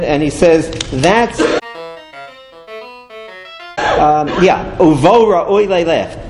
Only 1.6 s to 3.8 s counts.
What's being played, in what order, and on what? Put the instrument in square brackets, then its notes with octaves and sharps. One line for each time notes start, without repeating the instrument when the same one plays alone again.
[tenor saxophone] A#3
E3
D#4
C#3
C4
E3
A3
B3
A3
F#3
E5
F4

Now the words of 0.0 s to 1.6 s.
And he says that's